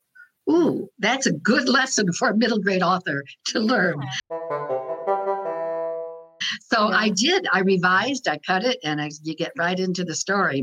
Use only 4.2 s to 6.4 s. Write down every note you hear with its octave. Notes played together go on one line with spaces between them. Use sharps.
E3
D3
C3
E3
G3
G3
E3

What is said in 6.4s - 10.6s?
so I did. I revised, I cut it, and I, you get right into the story.